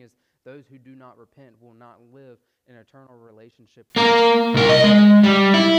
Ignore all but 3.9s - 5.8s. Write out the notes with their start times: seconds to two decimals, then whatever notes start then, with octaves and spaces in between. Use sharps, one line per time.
3.96 A#3 A#4
4.54 C2 A#4
4.69 D#5
4.84 G#3
5.23 G3
5.54 E4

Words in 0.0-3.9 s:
is those who do not repent will not live an eternal relationship